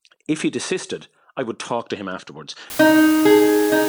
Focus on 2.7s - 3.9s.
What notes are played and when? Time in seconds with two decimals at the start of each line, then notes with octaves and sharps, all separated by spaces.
2.79 D#4
3.25 G#4
3.72 D#4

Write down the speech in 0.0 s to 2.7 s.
if he desisted, I would talk to him afterwards.